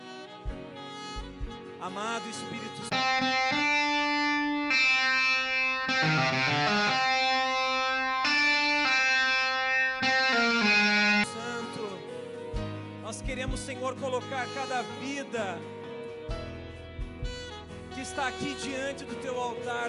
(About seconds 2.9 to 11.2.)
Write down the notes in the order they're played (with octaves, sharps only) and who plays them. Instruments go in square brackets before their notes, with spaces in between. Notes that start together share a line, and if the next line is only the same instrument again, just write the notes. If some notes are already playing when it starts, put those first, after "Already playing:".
[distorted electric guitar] C4
C4
D4
C4
C4
D#3
C3
C3
D3
G#3
C4
D4
C4
C4
A#3
G#3